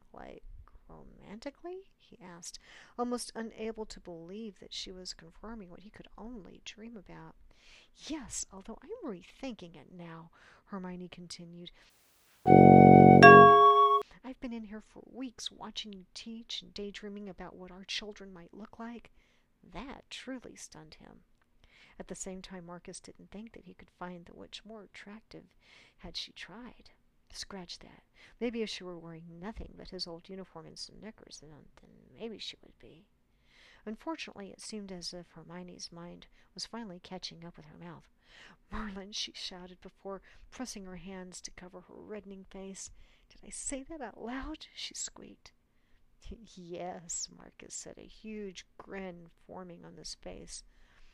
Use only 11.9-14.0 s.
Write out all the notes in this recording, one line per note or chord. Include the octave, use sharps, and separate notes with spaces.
F#1 F#5
G#4 F5 C#6